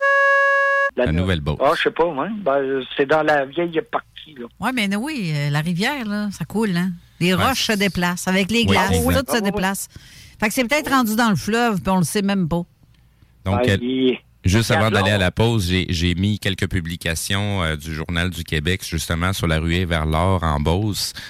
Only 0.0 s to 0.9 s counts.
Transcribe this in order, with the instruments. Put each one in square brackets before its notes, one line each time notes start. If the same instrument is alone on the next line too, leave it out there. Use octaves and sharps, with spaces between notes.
[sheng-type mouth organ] C#5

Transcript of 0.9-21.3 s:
La nouvelle Beauce. Ah, je sais pas, ouais. Ben, c'est dans la vieille partie, là. Ouais, mais oui, euh, la rivière, là, ça coule, hein. Les Ouais, roches se déplacent. Avec les glaces, tout se Ah, déplace. Fait que c'est peut-être rendu dans le fleuve, puis on le sait même pas. Donc, Ben, elle- il, Juste avant d'aller à la pause, j'ai- mis quelques publications euh, du Journal du Québec, justement, sur la ruée vers l'or en Beauce,